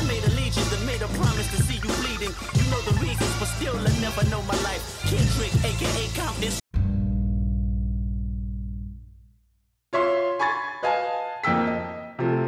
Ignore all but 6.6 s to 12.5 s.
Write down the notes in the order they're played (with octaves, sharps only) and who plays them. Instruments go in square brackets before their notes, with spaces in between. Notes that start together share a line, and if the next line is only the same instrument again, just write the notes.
[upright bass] A#1 G2
[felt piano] F4 C#5 E5 C6
G#5 B5 C#6 G#6 A6
B4 D#5 F5 G#5 A5
F2 A#3 G5 E6 B6
D#5
C3 F3 A3